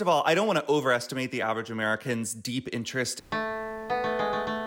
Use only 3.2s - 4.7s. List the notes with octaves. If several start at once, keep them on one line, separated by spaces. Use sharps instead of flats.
A3
B3
A3
G#3
A3
A3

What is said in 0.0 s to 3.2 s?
of all, I don't want to overestimate the average American's deep interest